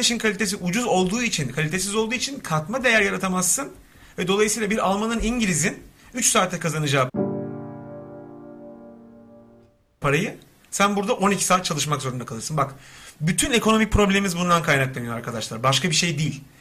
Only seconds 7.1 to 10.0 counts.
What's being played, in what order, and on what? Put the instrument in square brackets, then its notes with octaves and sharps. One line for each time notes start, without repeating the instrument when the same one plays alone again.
[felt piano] G2 A#2 D3 G3